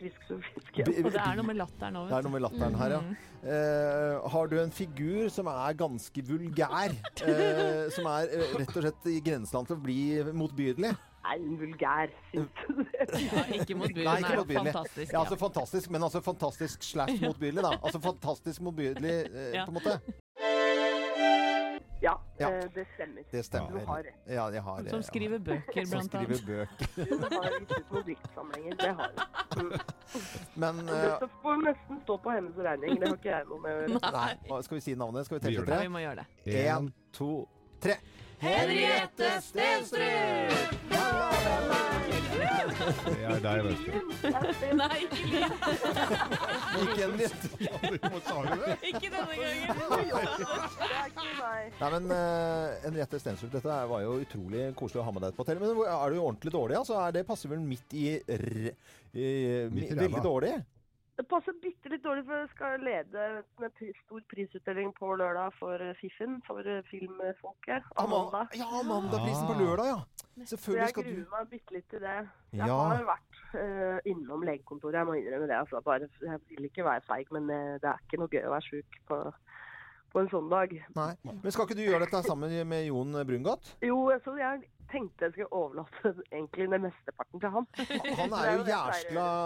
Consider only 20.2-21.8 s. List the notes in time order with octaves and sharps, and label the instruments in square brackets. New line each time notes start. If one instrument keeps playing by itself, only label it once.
[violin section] D4 A4 C5 E5
D4 G4 E5 G5